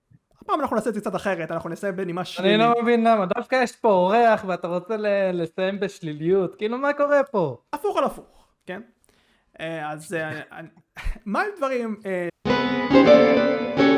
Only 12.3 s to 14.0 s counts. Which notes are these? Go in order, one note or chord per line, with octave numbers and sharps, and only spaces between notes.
G#3 B3 C4 B4
C#4 D#4 G4 C5
A#3 B3 A4 C5 D5
B4
C#4 F#4 G4 A4 C#5